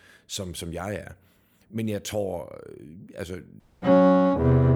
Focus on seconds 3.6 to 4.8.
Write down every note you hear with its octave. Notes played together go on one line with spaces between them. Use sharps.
F#3 C#4
E2 C3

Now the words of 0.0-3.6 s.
som, som jeg er. Men jeg tror, øh, altså